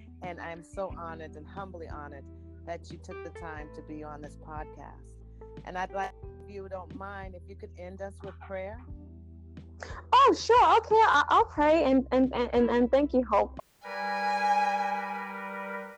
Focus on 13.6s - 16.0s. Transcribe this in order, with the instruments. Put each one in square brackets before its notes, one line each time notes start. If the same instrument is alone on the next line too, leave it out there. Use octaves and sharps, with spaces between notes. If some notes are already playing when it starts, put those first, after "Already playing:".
[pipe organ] G3 A#4 B4 [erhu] G#5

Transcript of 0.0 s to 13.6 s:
And I'm so honored and humbly honored that you took the time to be on this podcast. And I'd like, if you don't mind, if you could end us with prayer. Oh, sure. Okay, I, will pray and, and, and, and thank you, Hope.